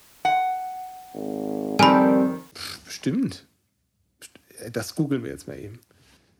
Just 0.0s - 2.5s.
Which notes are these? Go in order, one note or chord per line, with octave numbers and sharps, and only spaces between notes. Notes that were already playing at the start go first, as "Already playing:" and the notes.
F#5
G#1
F2 D#3 G3 C4 A4 A#4 G#5 B5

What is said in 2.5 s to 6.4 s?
bestimmt. Das googeln wir jetzt mal eben.